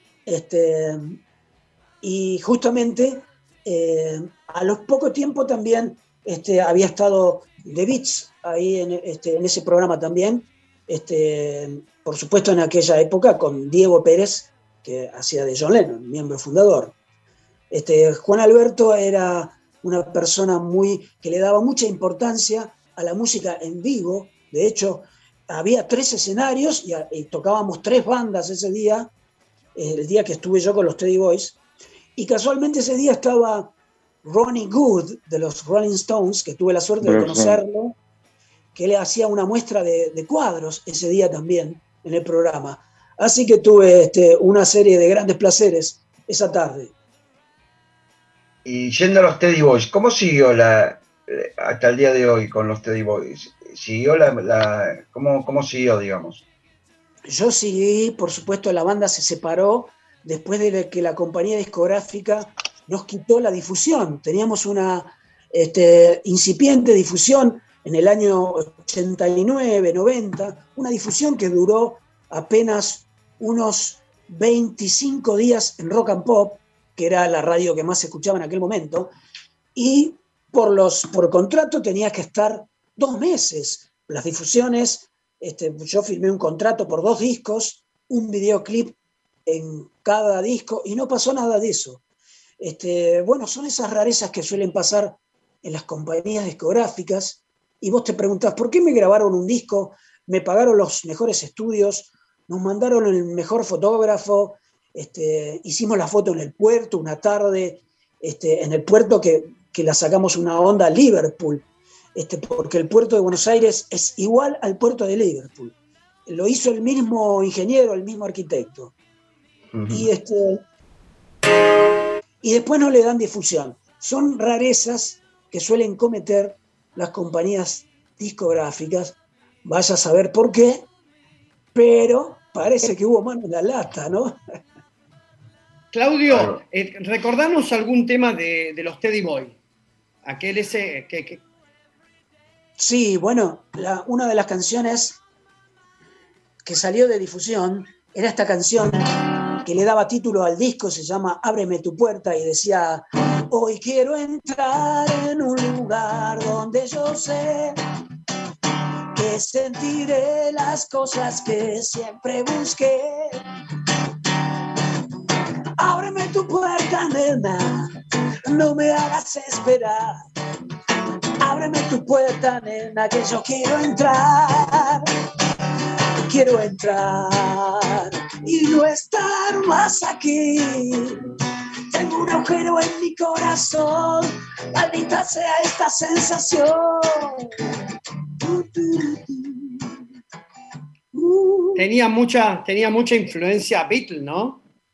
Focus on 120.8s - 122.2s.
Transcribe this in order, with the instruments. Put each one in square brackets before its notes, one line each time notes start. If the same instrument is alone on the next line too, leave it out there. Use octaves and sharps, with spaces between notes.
[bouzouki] F3 G#3 D#4